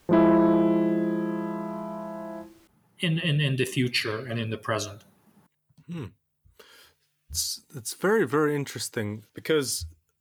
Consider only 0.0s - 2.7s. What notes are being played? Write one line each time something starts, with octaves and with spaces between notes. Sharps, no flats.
F3 G#3 E4